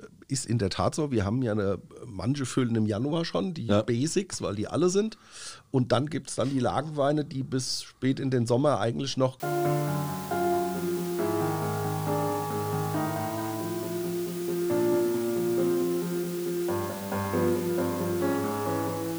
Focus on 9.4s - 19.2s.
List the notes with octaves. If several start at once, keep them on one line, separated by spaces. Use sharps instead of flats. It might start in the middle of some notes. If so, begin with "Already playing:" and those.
D3 F4
D3
F#2
F#2
F#2 F4
F#2
F3
F3
G#2 E4
D#3
G#2
D#3
G#2 D4
D#3
G#2
D#3
A2 D#4
A2
A2
F3
F3
F3
F3
F3
A#2 D4
A#2
A#2
F3
F3 C4
F3
F3
F3
F3
G2
G2
G2
F3 B3
F3
G2 C4
F3
G#2 C#4
G#2
E3 C#4
E3